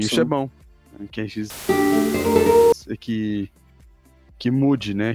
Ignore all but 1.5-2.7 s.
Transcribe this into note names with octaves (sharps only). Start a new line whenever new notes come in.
D3 G4
A3
D2 C5
A#4
D2 A4
A#4